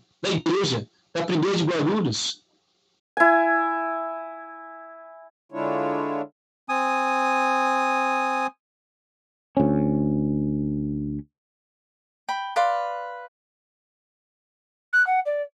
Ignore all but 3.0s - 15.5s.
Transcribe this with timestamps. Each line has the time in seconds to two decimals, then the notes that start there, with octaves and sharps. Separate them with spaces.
3.17 E4 G#5
5.52 D3 G#3 D4 E4 F4 C#5
6.69 C4 G#5 D#6
9.57 D2 C#4
12.29 G5 B5
12.56 B4 D5 F5 C6
14.93 F#6
15.07 F#5
15.26 D5